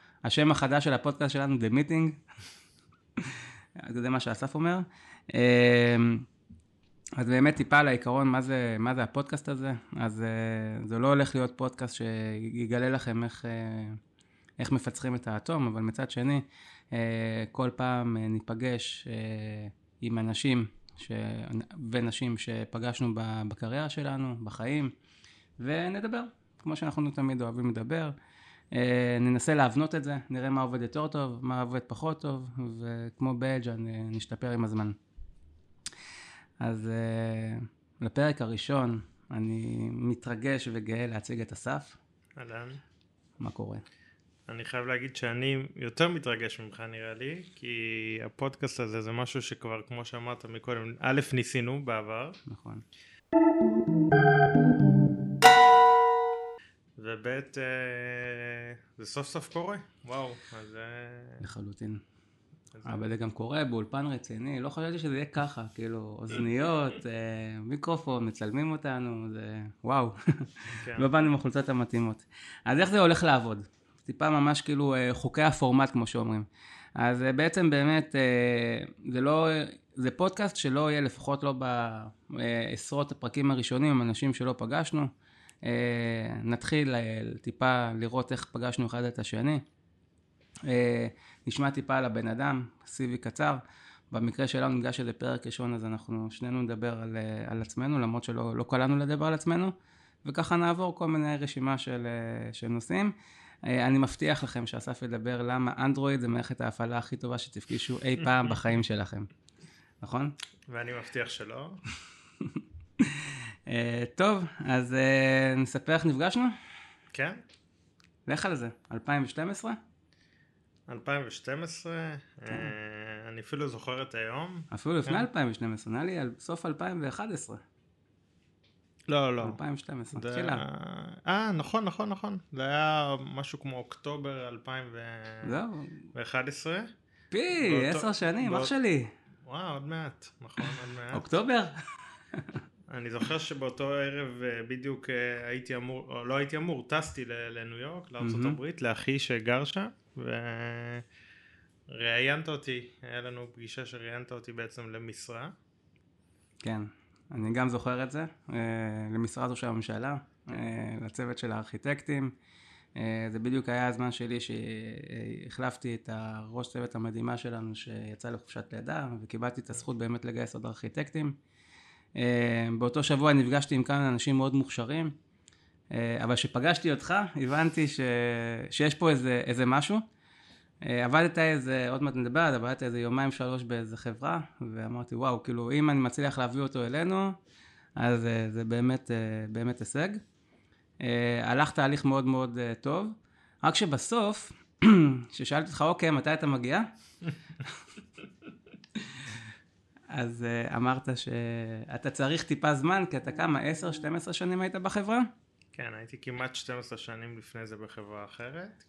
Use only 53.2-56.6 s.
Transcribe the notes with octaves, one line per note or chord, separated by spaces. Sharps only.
D#4 E4 E5 A5
A3 F4
E3 D#4
D3 G#4 F5 G5 G6
D#3 B3 D4
C#3 G3 D4
A#4 F#5 B5